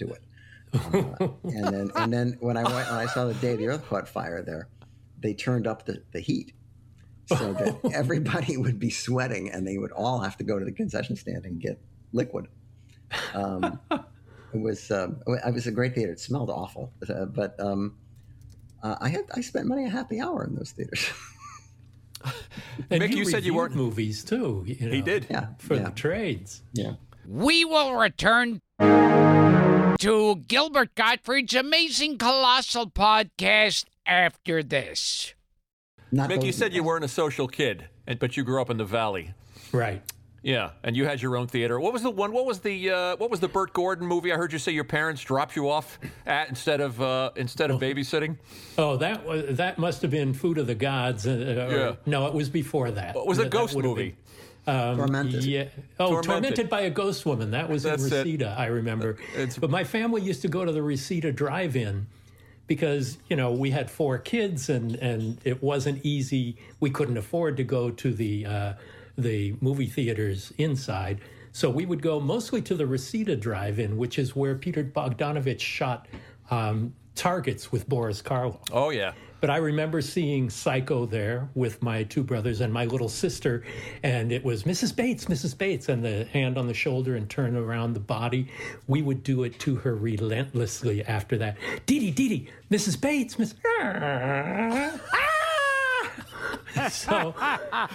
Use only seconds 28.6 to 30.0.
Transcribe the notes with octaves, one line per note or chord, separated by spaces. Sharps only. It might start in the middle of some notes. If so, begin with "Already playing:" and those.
G#2 D#3 A#3 D#4 G#4
F2 D#3 F#3